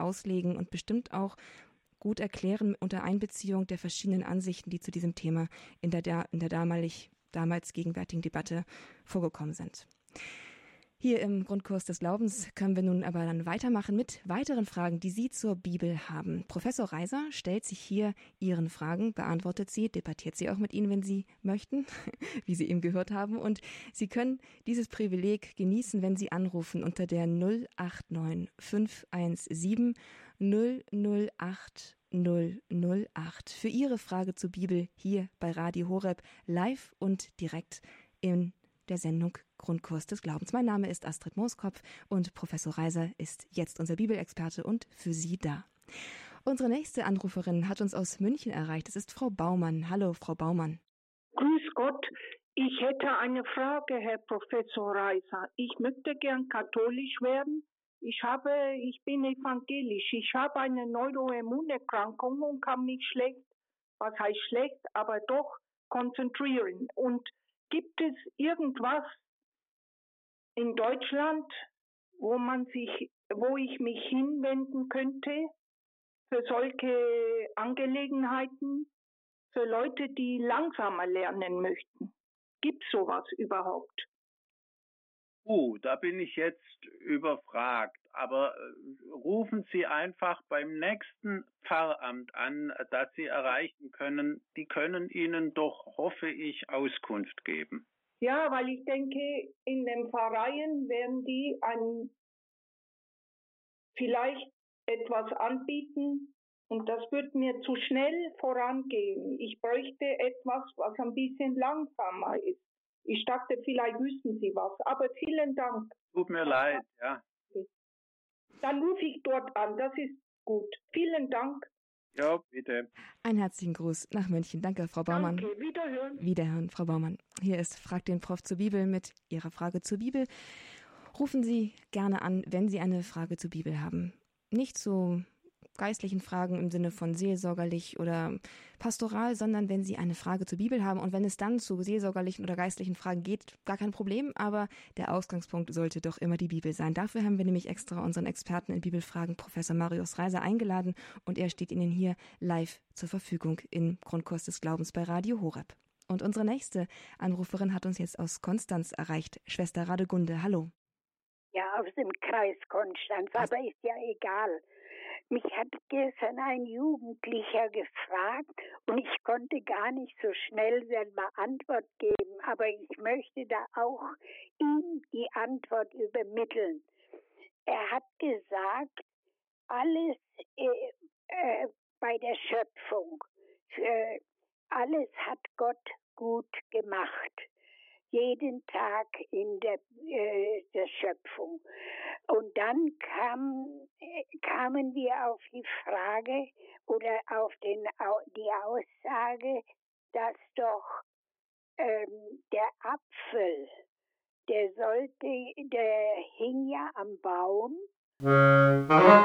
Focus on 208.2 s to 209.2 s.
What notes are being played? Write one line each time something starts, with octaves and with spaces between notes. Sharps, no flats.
C#3
D#3
F#3
G#3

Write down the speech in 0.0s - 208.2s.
auslegen und bestimmt auch gut erklären unter Einbeziehung der verschiedenen Ansichten, die zu diesem Thema in der, in der damalig, damals gegenwärtigen Debatte vorgekommen sind. Hier im Grundkurs des Glaubens können wir nun aber dann weitermachen mit weiteren Fragen, die Sie zur Bibel haben. Professor Reiser stellt sich hier Ihren Fragen, beantwortet sie, debattiert sie auch mit Ihnen, wenn Sie möchten, wie Sie eben gehört haben. Und Sie können dieses Privileg genießen, wenn Sie anrufen unter der 089 517 008 008 für Ihre Frage zur Bibel hier bei Radio Horeb live und direkt in der Sendung Grundkurs des Glaubens. Mein Name ist Astrid Mooskopf und Professor Reiser ist jetzt unser Bibelexperte und für Sie da. Unsere nächste Anruferin hat uns aus München erreicht. Es ist Frau Baumann. Hallo, Frau Baumann. Grüß Gott. Ich hätte eine Frage, Herr Professor Reiser. Ich möchte gern katholisch werden. Ich habe, ich bin evangelisch. Ich habe eine Neuroimmunerkrankung und kann mich schlecht, was heißt schlecht, aber doch konzentrieren. Und Gibt es irgendwas in Deutschland, wo man sich, wo ich mich hinwenden könnte für solche Angelegenheiten, für Leute, die langsamer lernen möchten? Gibt sowas überhaupt? Uh, da bin ich jetzt überfragt. Aber äh, rufen Sie einfach beim nächsten Pfarramt an, das Sie erreichen können. Die können Ihnen doch, hoffe ich, Auskunft geben. Ja, weil ich denke, in den Pfarreien werden die ein, vielleicht etwas anbieten und das wird mir zu schnell vorangehen. Ich bräuchte etwas, was ein bisschen langsamer ist. Ich dachte, vielleicht wüssten Sie was, aber vielen Dank. Tut mir leid, ja. Dann rufe ich dort an, das ist gut. Vielen Dank. Ja, bitte. Einen herzlichen Gruß nach München. Danke, Frau Baumann. Danke, wiederhören. Wiederhören, Frau Baumann. Hier ist Frag den Prof zur Bibel mit Ihrer Frage zur Bibel. Rufen Sie gerne an, wenn Sie eine Frage zur Bibel haben. Nicht so geistlichen Fragen im Sinne von seelsorgerlich oder pastoral, sondern wenn Sie eine Frage zur Bibel haben und wenn es dann zu seelsorgerlichen oder geistlichen Fragen geht, gar kein Problem, aber der Ausgangspunkt sollte doch immer die Bibel sein. Dafür haben wir nämlich extra unseren Experten in Bibelfragen, Professor Marius Reiser, eingeladen und er steht Ihnen hier live zur Verfügung im Grundkurs des Glaubens bei Radio Horeb. Und unsere nächste Anruferin hat uns jetzt aus Konstanz erreicht, Schwester Radegunde. Hallo. Ja, aus dem Kreis Konstanz, aber ist ja egal. Mich hat gestern ein Jugendlicher gefragt und ich konnte gar nicht so schnell selber Antwort geben, aber ich möchte da auch ihm die Antwort übermitteln. Er hat gesagt, alles äh, äh, bei der Schöpfung, äh, alles hat Gott gut gemacht jeden Tag in der, äh, der Schöpfung. Und dann kam, kamen wir auf die Frage oder auf den, die Aussage, dass doch ähm, der Apfel, der sollte, der hing ja am Baum